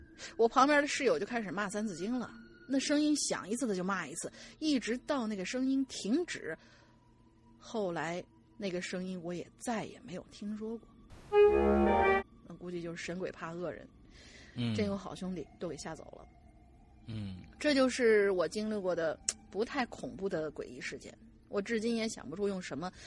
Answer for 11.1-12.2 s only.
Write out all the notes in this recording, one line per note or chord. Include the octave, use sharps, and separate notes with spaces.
G#4
C#2
D#2 A#4 D5 G5
G4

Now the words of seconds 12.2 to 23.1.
那估计就是神鬼怕恶人，嗯，真有好兄弟都给吓走了。嗯这就是我经历过的不太恐怖的诡异事件。我至今也想不出用什么